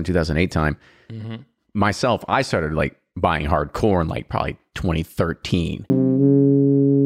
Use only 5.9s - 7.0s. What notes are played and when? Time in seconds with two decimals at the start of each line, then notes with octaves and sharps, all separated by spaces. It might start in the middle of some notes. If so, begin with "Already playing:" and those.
Already playing: C3 F#3 D4
6.18 C#3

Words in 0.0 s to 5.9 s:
2008 time. Mm-hmm. Myself, I started like buying hardcore in like probably 2013.